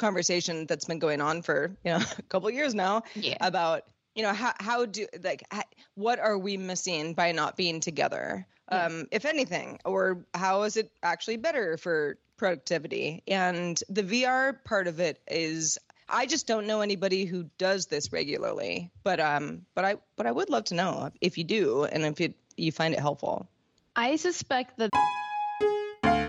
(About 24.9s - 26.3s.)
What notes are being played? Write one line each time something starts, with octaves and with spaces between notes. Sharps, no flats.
G#5 B5
G#4
D2 F5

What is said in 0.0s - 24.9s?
conversation that's been going on for you know a couple years now yeah. about you know how how do like how, what are we missing by not being together yeah. um if anything or how is it actually better for productivity and the VR part of it is I just don't know anybody who does this regularly but um but I but I would love to know if you do and if you you find it helpful I suspect that